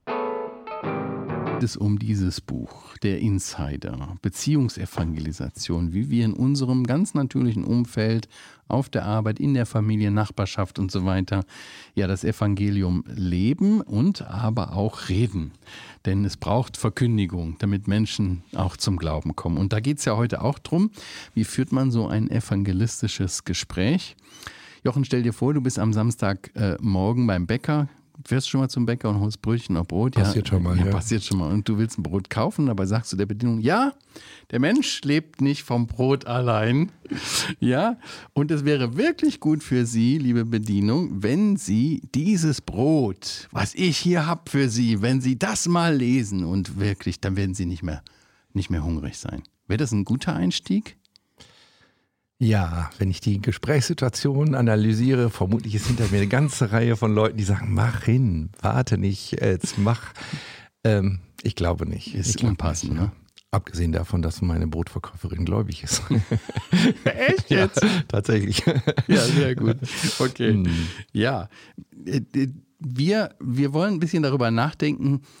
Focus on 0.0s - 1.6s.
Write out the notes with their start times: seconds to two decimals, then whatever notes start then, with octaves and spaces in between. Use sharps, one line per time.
0.07 A3 B3 G#4 A4 B4 C#5
0.67 A4 D#5
0.83 G#2 C3 D#3 E3 G3 G4
1.28 G1 D#2 A#2 F#3
1.46 A1 A2 D3 F#4 G4 E5